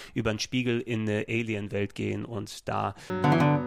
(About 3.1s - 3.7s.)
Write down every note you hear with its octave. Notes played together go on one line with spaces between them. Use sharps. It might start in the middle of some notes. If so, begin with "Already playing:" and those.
Already playing: G2 F#3
D3 B3
E3
D3